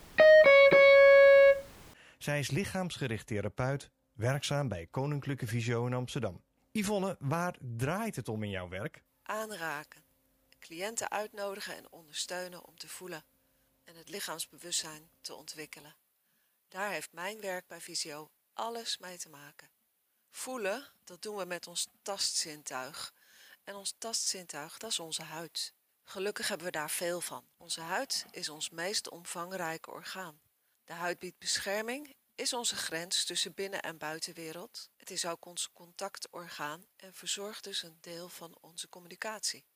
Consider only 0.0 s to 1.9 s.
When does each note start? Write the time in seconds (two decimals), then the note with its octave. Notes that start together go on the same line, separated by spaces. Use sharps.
0.20 D#5
0.46 C#5
0.73 C#5